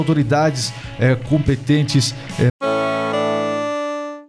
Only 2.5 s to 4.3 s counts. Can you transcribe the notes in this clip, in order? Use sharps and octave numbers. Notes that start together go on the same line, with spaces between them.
A2 E3 A3 C#4
D4